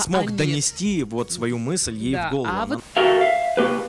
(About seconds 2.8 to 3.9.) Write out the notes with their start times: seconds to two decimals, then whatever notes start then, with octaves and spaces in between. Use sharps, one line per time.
2.97 F#4 G4 A4 A#4 E5 F5
3.21 E5 F5
3.57 A#3 G4 B4